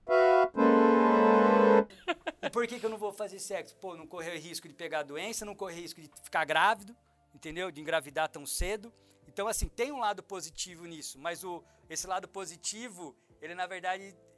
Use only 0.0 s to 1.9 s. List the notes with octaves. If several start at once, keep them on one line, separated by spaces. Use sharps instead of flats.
F#4 B4 E5 F5
G#3 A#3 C#4 A4 B4 C5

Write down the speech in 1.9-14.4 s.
e por que, que eu não vou fazer sexo? Pô, não correr risco de pegar a doença, não correr risco de ficar grávido, entendeu? De engravidar tão cedo. Então, assim, tem um lado positivo nisso, mas o, esse lado positivo, ele na verdade